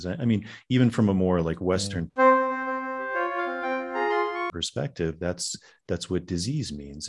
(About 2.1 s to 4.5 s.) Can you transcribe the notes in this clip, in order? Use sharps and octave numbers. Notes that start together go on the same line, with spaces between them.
C4 C5
C4
C4
C4
C4
G4
F4 C#5
F4
F5
C4
C4 G5
F4
G#4 A#5
F4 C6
F4
C#6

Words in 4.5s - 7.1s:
perspective that's that's what disease means.